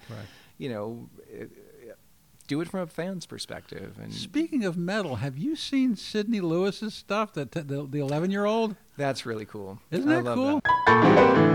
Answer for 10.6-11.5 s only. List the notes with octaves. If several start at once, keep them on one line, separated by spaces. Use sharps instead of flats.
B5 G#6
A#2 A4 B5 C#6 G6 A6
G#2 E3 G3 C4 F#4 G4
A#3 C4 G4 B4 C5 F#5
A2 D3 E3